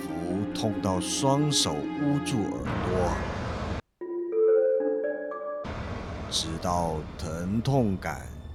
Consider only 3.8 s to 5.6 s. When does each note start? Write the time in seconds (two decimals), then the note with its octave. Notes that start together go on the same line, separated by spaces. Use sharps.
4.01 F4
4.32 A4
4.48 C5
4.80 D4
5.04 D5
5.31 D6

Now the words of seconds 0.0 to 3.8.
福痛到双手捂住耳朵，